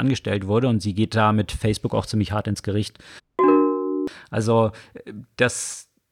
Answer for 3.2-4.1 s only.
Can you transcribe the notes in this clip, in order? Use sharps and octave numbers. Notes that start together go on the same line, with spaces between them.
D4 F#4 A#4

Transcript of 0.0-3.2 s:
angestellt wurde und sie geht da mit Facebook auch ziemlich hart ins Gericht.